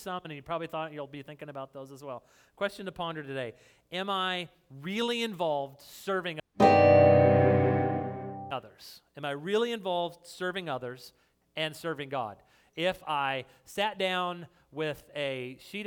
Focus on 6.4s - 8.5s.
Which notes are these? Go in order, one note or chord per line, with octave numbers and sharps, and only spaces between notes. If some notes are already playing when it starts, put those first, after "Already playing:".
G2 C3 D#3 B3 D5 D#5 G5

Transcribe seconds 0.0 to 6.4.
some, and you probably thought you'll be thinking about those as well. Question to ponder today Am I really involved serving